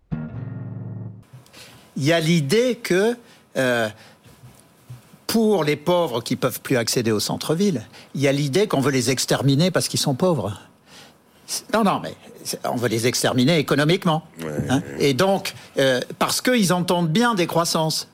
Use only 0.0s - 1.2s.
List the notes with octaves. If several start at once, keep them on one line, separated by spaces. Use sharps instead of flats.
D1 D#3 A#3
A2 C3 D#3 F#3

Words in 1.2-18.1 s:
il y a l'idée que pour les pauvres qui peuvent plus accéder au centre-ville, il y a l'idée qu'on veut les exterminer parce qu'ils sont pauvres. Non, non, mais on veut les exterminer économiquement. Hein. Et donc, euh, parce qu'ils entendent bien des croissances.